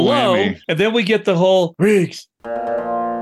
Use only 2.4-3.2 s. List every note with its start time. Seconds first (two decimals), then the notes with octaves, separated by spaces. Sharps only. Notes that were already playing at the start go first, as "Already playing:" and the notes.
2.44 A#2
2.56 B2
2.67 A#2
2.78 F3